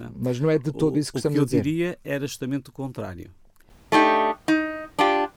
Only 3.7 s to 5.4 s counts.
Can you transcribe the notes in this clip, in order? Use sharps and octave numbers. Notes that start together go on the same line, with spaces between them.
A3 D4 D#4 G4
D#4
D4 F4 G4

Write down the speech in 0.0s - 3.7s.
Não. Mas não é de todo o, isso que estamos a dizer. O que eu diria era justamente o contrário.